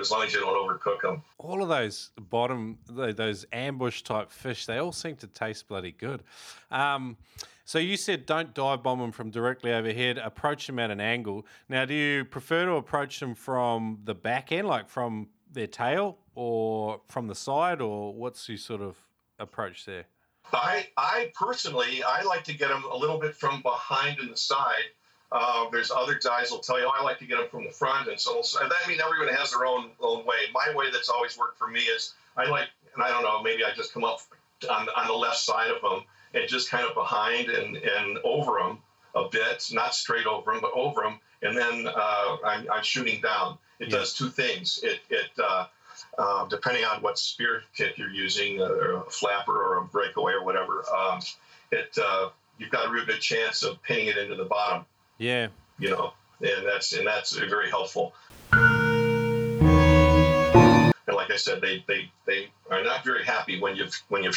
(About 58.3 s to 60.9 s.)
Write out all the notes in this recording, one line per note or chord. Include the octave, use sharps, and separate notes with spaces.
B2 D#3 A3 A#4 F6 F#6
D#2 D#3 E3 B3 C#5
A#2 D#3 C#4 F4 D5 A5 D#6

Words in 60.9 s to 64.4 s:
And like I said, they they, they are not very happy when you've when you've